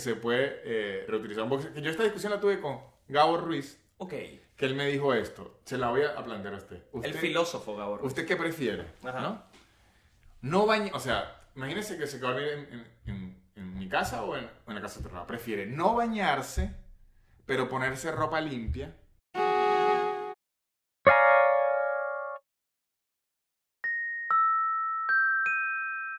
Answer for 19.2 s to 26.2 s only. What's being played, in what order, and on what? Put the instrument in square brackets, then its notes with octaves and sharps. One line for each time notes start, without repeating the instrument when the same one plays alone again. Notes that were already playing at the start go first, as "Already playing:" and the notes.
[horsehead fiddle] F#4 G#4
[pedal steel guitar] C#5 D5 F5 G#5 A#5
[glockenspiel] A#6
E6
G6
D#7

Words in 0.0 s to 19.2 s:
se puede eh, reutilizar un boxer. Yo esta discusión la tuve con Gabo Ruiz, Ok, que él me dijo esto. Se la voy a plantear a usted. el ¿Usted, filósofo, Gabor. ¿Usted qué prefiere? Ajá. ¿No? No bañe... O sea, imagínese que se va a dormir en, en- en- en mi casa o en, la casa de otro lado. Prefiere no bañarse, pero ponerse ropa limpia.